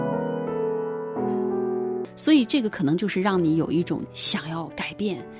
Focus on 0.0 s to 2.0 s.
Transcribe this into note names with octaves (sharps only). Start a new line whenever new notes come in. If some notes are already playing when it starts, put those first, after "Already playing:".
Already playing: C#3 E3 G#3 B3 B4
A#4
A4
B2 G#3 B3 F#4
G4